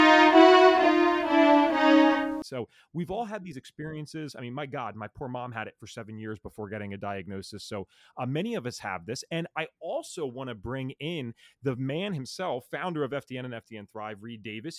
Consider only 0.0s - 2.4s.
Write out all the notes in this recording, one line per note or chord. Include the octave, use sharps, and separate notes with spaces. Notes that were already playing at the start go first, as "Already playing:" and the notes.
Already playing: D#4 F4
E4 F#4
D#4 F4
D4 E4
C#4 D#4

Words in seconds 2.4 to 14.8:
So we've all had these experiences. I mean, my God, my poor mom had it for seven years before getting a diagnosis. So uh, many of us have this. And I also want to bring in the man himself, founder of FDN and FDN Thrive, Reed Davis.